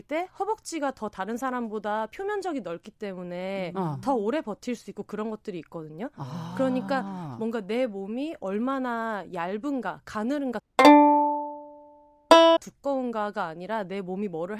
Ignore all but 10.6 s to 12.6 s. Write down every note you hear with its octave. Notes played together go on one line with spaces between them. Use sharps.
C4
D4
E4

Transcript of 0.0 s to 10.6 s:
때 허벅지가 더 다른 사람보다 표면적이 넓기 때문에 어. 더 오래 버틸 수 있고 그런 것들이 있거든요. 아. 그러니까 뭔가 내 몸이 얼마나 얇은가, 가늘은가,